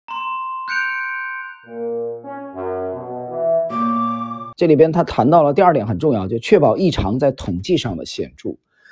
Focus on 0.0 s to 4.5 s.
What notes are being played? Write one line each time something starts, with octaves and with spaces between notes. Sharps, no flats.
A#5 C6
F#6 G6 C#7 D7 F7
A#2
C#4
F#2
B2
E3
A#2 C#5 D6